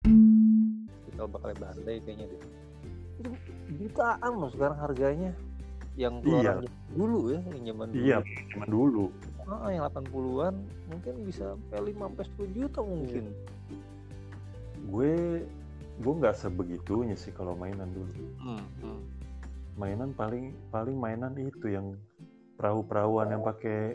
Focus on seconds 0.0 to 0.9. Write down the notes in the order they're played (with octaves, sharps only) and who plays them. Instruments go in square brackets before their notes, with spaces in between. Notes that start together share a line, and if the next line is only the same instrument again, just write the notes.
[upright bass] A3